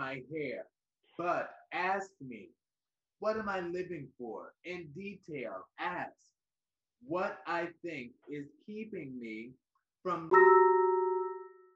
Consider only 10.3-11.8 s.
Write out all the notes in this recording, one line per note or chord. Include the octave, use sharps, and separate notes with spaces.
F#4 G4 A#5 E6 A#6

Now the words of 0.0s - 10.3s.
my hair, but ask me, what am I living for? In detail, ask what I think is keeping me from